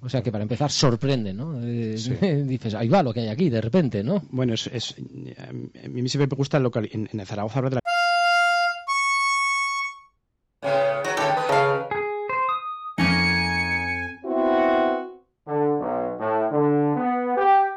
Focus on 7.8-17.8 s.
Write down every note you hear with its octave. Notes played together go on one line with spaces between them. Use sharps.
F5
C#6
A2 C#3 B3
F#3 F#4
A2 D3 D#3 G3 G4 A4
D#3 B4 D#5
C#3 A4 F5
G#4
C5
D#6
F2 A#3 C#4 D#4 G#5 C#7
B3 C4 E4 F#4
D3
B1
A2
D3
B3
G4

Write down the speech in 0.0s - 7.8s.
O sea que para empezar sorprende, ¿no? Eh, dices, ahí va lo que hay aquí, de repente, ¿no? Bueno, es, es a mí siempre me gusta local, en, en, Zaragoza hablar de la